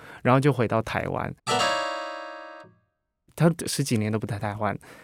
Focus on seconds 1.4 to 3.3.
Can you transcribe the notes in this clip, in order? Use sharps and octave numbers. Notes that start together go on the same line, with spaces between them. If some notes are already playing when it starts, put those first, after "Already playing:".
B3 A#4 D5 E5 A5 D6
D#4 E4 C#5 D5 F5